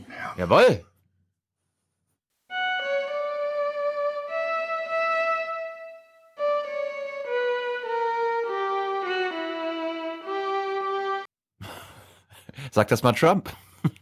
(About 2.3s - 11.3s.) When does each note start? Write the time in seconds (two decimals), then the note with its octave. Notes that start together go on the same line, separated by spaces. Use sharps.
2.52 F#5
2.82 C#5
3.11 D5
4.30 E5
4.89 E5
6.38 D5
6.67 C#5
7.28 B4
7.86 A#4
8.46 G4
9.06 F#4
9.34 E4
10.24 G4
10.84 G4